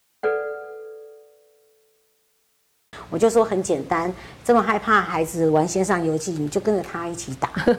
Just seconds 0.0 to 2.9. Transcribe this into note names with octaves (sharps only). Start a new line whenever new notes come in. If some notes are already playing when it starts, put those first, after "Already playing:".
A4 B4 D5 F#5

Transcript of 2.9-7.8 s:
我就说很简单，这么害怕孩子玩线上游戏，你就跟着他一起打。